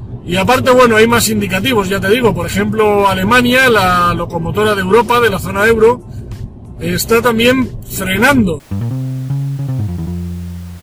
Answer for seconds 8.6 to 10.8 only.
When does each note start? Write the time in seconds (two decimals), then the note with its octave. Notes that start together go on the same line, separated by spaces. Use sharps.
8.71 G2
8.81 A#2
8.91 C3
9.30 C#3
9.59 C#3
9.68 C3
9.78 G#2
9.88 F2
9.98 E2
10.07 F2